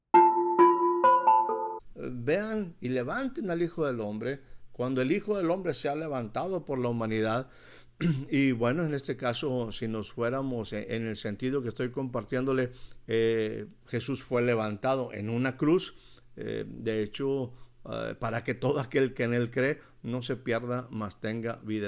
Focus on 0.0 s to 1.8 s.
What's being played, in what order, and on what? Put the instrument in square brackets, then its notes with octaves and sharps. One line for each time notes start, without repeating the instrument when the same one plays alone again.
[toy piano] F4 A5
F4 B5
C5 B5
A5
A4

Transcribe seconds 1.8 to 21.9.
eh, vean y levanten al Hijo del Hombre, cuando el Hijo del Hombre se ha levantado por la humanidad, y bueno, en este caso, si nos fuéramos en el sentido que estoy compartiéndole, eh, Jesús fue levantado en una cruz. Eh, de hecho, eh, para que todo aquel que en él cree no se pierda, mas tenga vida